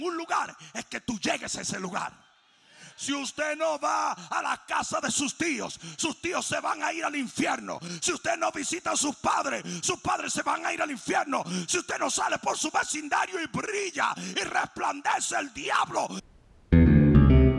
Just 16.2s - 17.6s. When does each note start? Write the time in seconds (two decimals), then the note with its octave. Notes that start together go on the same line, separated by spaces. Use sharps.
16.73 E2
16.86 D2
17.15 C#2
17.30 C3